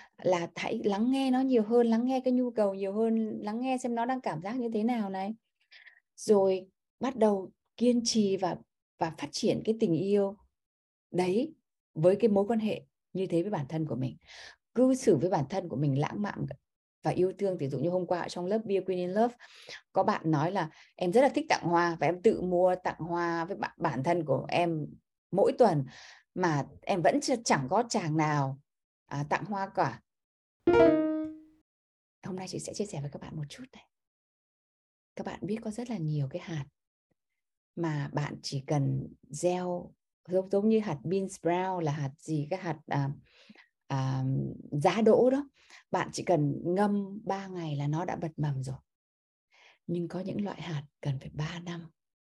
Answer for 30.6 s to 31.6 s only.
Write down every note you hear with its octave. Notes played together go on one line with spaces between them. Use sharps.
F4
A#4
E4
D#4